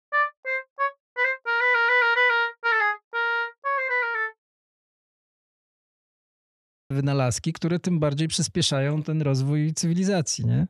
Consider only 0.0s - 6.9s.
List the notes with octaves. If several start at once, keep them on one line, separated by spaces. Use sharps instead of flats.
D5
C5
C#5
B4
C5
A#4
B4
A#4
B4
A#4
B4
A#4
A#4
A4
G#4
A#4
C#5
C5
B4
A#4
A4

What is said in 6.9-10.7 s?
wynalazki, które tym bardziej przyspieszają ten rozwój cywilizacji, nie?